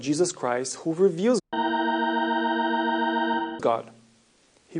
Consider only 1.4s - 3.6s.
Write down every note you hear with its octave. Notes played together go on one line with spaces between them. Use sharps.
A#3 E4 G5 A#5 F#6 G6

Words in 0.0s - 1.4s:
Jesus Christ who reveals